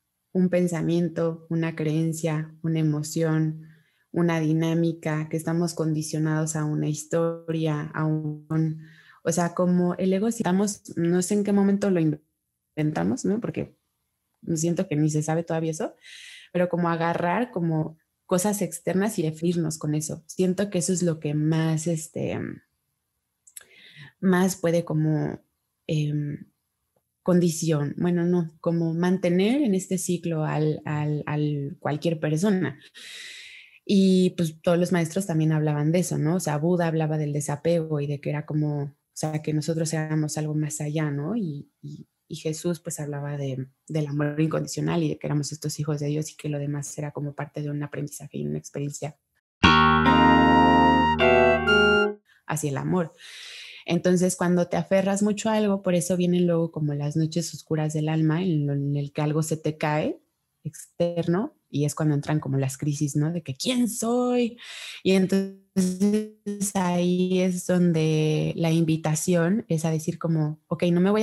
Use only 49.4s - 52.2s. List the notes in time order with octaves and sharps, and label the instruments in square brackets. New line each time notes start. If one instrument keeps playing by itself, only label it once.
[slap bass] D#2 [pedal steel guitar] G5 A#5 C#6
[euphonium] F2 [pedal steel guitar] C4 D#4 [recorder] A#5
[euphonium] B2 [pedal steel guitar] F#4 G4 F5 [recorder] E5
[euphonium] G#3 [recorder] F6